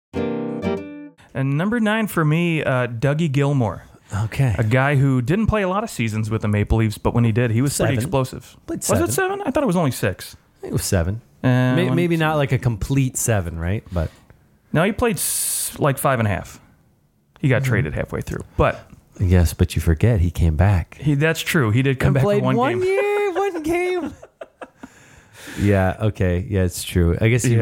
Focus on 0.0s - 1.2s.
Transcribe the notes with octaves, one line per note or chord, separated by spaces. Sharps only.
C3 E3 A#3 D4
G3 A#3 E4 D5
D4